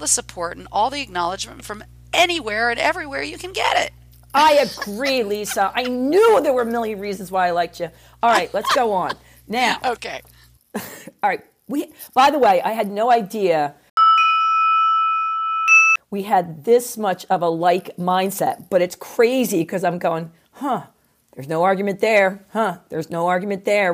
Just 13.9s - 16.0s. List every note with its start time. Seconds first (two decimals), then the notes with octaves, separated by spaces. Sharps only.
13.97 E6
14.18 D#7
15.68 E7